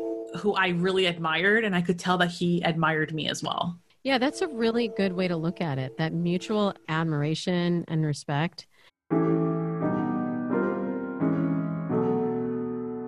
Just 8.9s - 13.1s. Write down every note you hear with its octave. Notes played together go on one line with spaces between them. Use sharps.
E3 A3 C#4 E4 G4
B2 G3 B3 D#4 G4
G3 C4 F4 A#4
E3 G#3 C#4
B2 F#3 A3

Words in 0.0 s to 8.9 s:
who I really admired and I could tell that he admired me as well. Yeah, that's a really good way to look at it. That mutual admiration and respect.